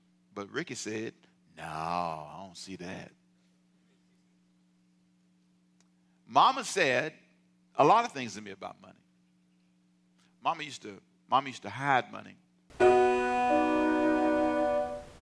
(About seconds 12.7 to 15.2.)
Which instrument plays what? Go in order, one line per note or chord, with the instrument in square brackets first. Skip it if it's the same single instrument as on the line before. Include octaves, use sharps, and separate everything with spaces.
[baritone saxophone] B3 [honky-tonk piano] F#4 D#5 [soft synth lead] F#5
[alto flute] D#4 [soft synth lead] D5